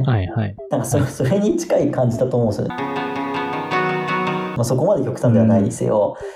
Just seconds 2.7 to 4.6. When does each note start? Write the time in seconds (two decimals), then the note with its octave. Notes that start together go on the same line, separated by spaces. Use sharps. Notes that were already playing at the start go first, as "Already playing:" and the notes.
Already playing: F3 B3
2.78 C#3
2.96 F3 B3
3.16 C#3
3.34 F3 B3
3.53 D#3
3.71 F#3 B3 F#4
3.89 D#3
4.08 F#3 B3 F#4
4.27 D#3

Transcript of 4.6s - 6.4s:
まあそこまで極端ではないにせよ。